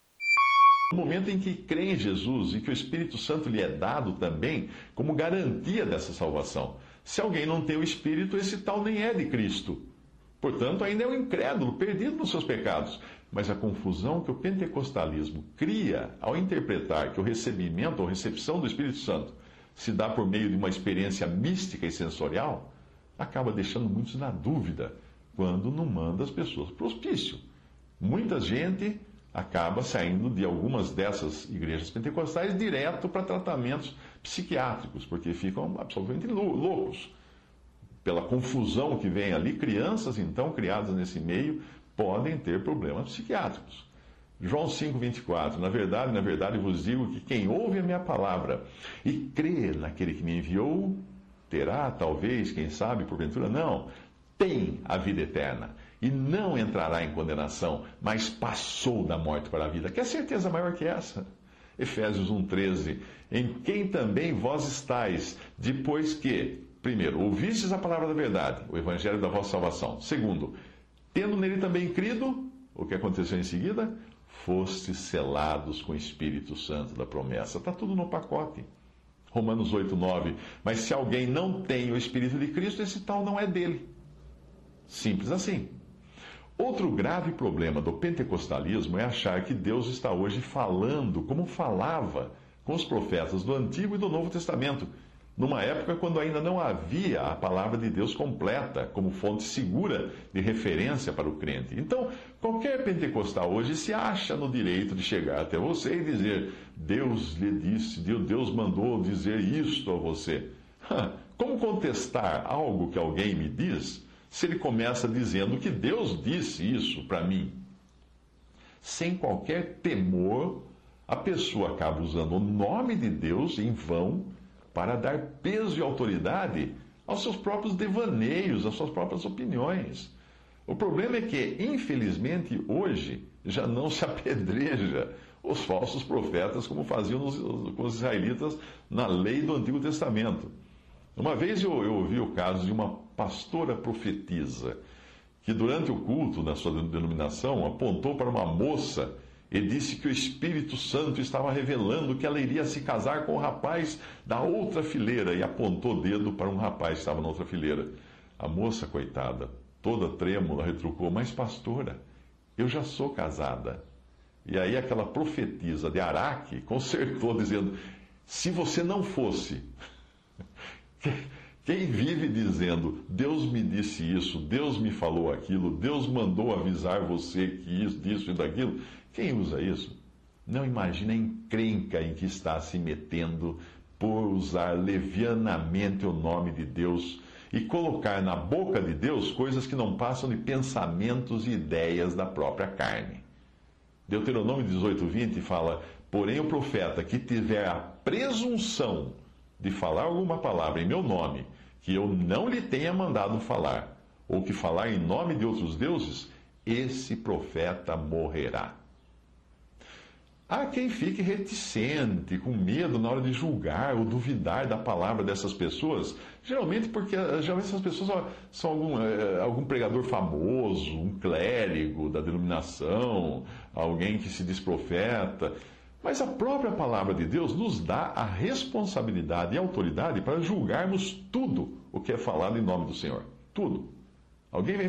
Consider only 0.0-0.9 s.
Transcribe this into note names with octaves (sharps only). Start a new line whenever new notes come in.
D7
C#6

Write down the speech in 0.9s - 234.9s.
momento em que crê em Jesus e que o Espírito Santo lhe é dado também como garantia dessa salvação. Se alguém não tem o Espírito, esse tal nem é de Cristo. Portanto, ainda é um incrédulo, perdido nos seus pecados. Mas a confusão que o pentecostalismo cria ao interpretar que o recebimento ou recepção do Espírito Santo se dá por meio de uma experiência mística e sensorial acaba deixando muitos na dúvida quando não manda as pessoas para o hospício. Muita gente acaba saindo de algumas dessas igrejas pentecostais direto para tratamentos psiquiátricos, porque ficam absolutamente loucos. Pela confusão que vem ali, crianças então criadas nesse meio podem ter problemas psiquiátricos. João 5,24 Na verdade, na verdade vos digo que quem ouve a minha palavra e crê naquele que me enviou, terá, talvez, quem sabe, porventura, não, tem a vida eterna e não entrará em condenação, mas passou da morte para a vida. Quer certeza maior que essa? Efésios 1,13. Em quem também vós estáis, depois que, primeiro, ouvistes a palavra da verdade, o evangelho da vossa salvação. Segundo, tendo nele também crido, o que aconteceu em seguida? Fostes selados com o Espírito Santo da promessa. Está tudo no pacote. Romanos 8, 9. Mas se alguém não tem o Espírito de Cristo, esse tal não é dele. Simples assim. Outro grave problema do pentecostalismo é achar que Deus está hoje falando como falava com os profetas do Antigo e do Novo Testamento, numa época quando ainda não havia a palavra de Deus completa como fonte segura de referência para o crente. Então, qualquer pentecostal hoje se acha no direito de chegar até você e dizer: Deus lhe disse, Deus mandou dizer isto a você. Como contestar algo que alguém me diz? se ele começa dizendo que Deus disse isso para mim? Sem qualquer temor, a pessoa acaba usando o nome de Deus em vão para dar peso e autoridade aos seus próprios devaneios, às suas próprias opiniões. O problema é que, infelizmente, hoje já não se apedreja os falsos profetas como faziam com os israelitas na lei do Antigo Testamento. Uma vez eu, eu ouvi o caso de uma pastora profetisa que, durante o culto na sua denominação, apontou para uma moça e disse que o Espírito Santo estava revelando que ela iria se casar com o rapaz da outra fileira e apontou o dedo para um rapaz que estava na outra fileira. A moça, coitada, toda trêmula, retrucou: Mas, pastora, eu já sou casada. E aí aquela profetisa de Araque consertou, dizendo: Se você não fosse. Quem vive dizendo, Deus me disse isso, Deus me falou aquilo, Deus mandou avisar você que isso, disso e daquilo, quem usa isso? Não imagina a encrenca em que está se metendo por usar levianamente o nome de Deus e colocar na boca de Deus coisas que não passam de pensamentos e ideias da própria carne. Deuteronômio 18, 20 fala: Porém, o profeta que tiver a presunção de falar alguma palavra em meu nome que eu não lhe tenha mandado falar, ou que falar em nome de outros deuses, esse profeta morrerá. Há quem fique reticente, com medo na hora de julgar ou duvidar da palavra dessas pessoas, geralmente porque geralmente essas pessoas são algum, é, algum pregador famoso, um clérigo da denominação, alguém que se diz profeta. Mas a própria palavra de Deus nos dá a responsabilidade e autoridade para julgarmos tudo o que é falado em nome do Senhor. Tudo. Alguém vem